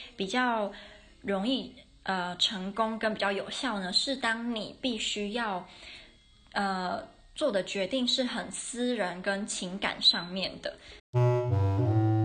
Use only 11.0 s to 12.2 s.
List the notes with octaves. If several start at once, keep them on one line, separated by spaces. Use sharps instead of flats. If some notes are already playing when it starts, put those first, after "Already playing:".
B2
G2
B2
A2